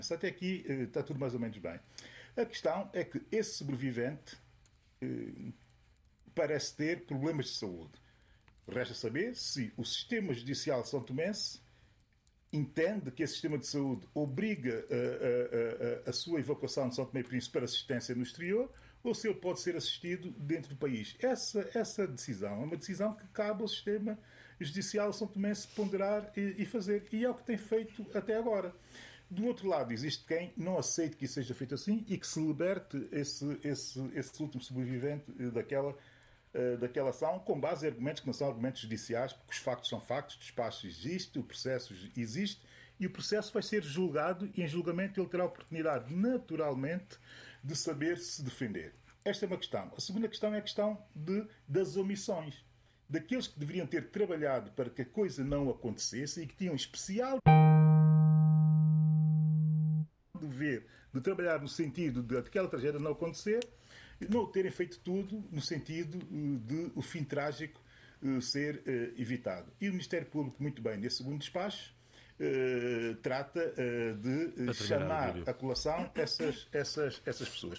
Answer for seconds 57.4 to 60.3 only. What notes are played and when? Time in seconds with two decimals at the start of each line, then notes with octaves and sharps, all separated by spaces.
57.46 D#3 G5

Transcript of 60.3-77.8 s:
dever de trabalhar no sentido de aquela tragédia não acontecer, não terem feito tudo no sentido eh, de o fim trágico eh, ser eh, evitado. E o Ministério Público, muito bem, nesse segundo despacho, Uh, trata uh, de chamar a colação essas, essas, essas pessoas.